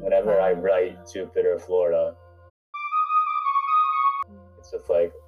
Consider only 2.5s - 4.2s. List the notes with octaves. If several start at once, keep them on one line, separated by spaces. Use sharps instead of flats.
D6
D#6
D#6
D6
C#6
D#6
C#6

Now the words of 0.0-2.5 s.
whenever I write Jupiter, Florida,